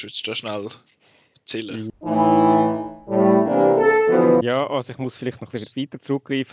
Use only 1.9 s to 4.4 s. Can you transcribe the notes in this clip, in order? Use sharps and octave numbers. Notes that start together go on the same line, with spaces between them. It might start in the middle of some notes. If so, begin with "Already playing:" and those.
A2 E3 D#4
A2 G3
C3 E3 A#3 D4
A4
B2 D3 E3 F3